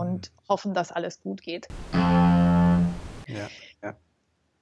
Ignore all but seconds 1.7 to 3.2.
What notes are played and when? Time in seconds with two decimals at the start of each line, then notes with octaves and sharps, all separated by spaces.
1.94 F2